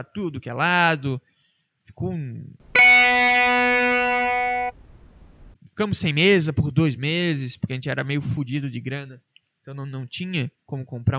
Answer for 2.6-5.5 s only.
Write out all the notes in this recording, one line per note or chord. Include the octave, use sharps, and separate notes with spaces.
B4 F#5